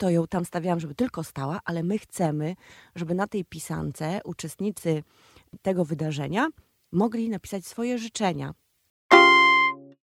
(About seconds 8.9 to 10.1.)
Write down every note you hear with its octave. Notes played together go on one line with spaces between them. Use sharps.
C#3 F4 G4 C6